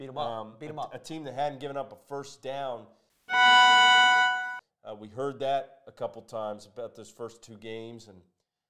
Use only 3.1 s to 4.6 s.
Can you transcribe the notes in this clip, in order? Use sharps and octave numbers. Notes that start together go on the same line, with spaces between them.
F#5 B5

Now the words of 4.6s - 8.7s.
Uh, we heard that a couple times about those first two games, and